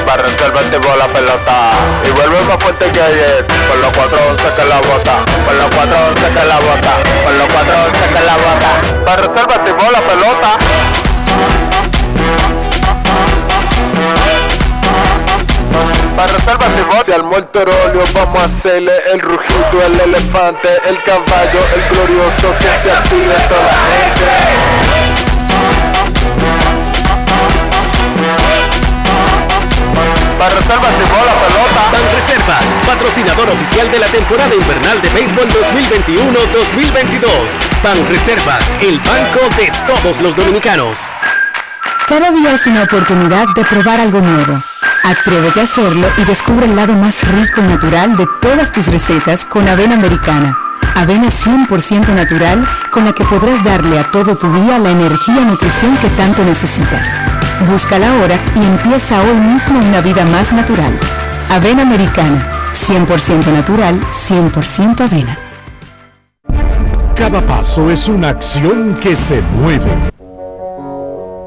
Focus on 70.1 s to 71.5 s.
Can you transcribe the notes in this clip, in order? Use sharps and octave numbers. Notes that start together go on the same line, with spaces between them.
F#2
F#3
F#3
C#3
F#2
F#3